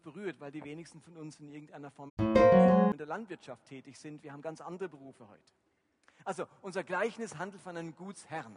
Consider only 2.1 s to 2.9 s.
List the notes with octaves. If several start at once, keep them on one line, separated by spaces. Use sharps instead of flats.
A2
A#3 C5
F#3
G#3